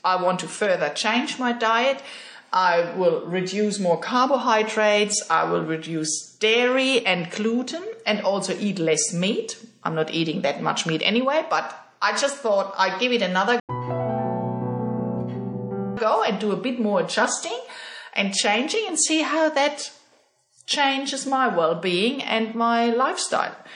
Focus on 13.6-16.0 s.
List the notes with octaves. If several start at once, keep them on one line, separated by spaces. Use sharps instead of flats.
B2 B5
B2 E5
F#5
A3 G5
A5
F#3
B2
B2
A3
F#3
B2
G3
B2
G3